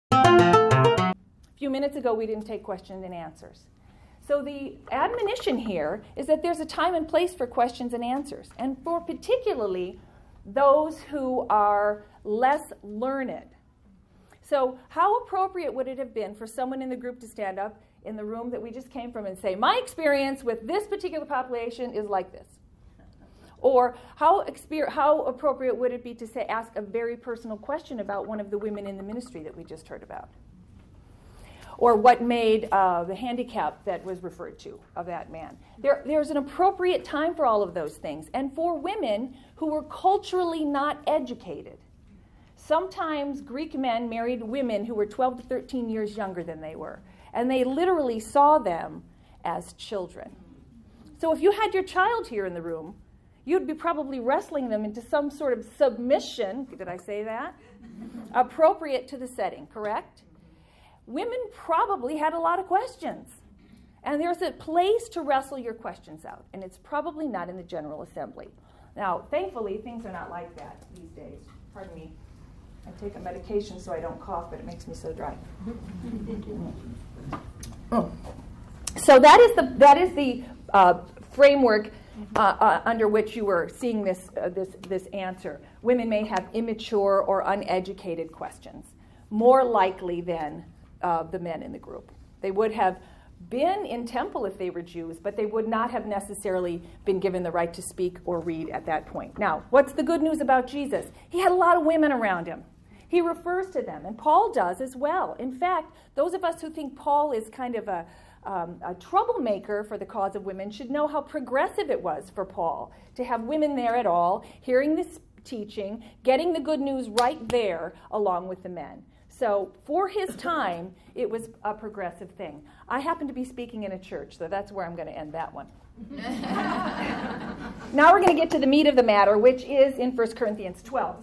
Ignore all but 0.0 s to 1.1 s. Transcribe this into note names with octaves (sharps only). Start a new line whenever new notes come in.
C4
F4
F3
A4
C3
A#4
F#3